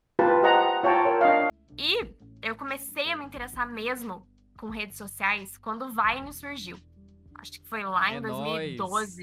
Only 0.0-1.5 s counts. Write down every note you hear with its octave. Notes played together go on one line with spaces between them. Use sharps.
F4 G4 B4 A5
G4 C5 D#5 F#5 A#5
F4 C#5 G5 A5 A#5
A#4 C#5
D4 D#5 F5